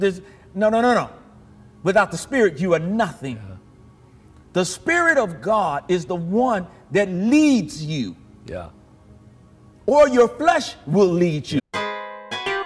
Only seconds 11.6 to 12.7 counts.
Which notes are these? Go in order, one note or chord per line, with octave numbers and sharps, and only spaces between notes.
G#3 B4 C5
F#4 B4 G#5
F4 G4 F#5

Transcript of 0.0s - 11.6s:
This, no, no, no, no. Without the Spirit, you are nothing. Yeah. The Spirit of God is the one that leads you, Yeah. or your flesh will lead you.